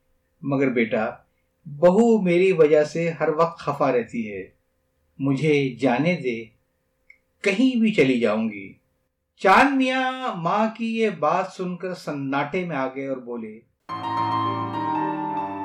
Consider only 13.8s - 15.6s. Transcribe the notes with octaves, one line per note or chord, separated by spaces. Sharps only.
A1 C6
A#5
A1 C6
C6
G3
D#3 A#5
A5
G3
G2
A5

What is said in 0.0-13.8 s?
مگر بیٹا بہو میری وجہ سے ہر وقت خفا رہتی ہے۔ مجھے جانے دے، کہیں بھی چلی جاؤں گی۔ چاند میاں ماں کی یہ بات سن کر سناٹے میں آ گئے اور بولے،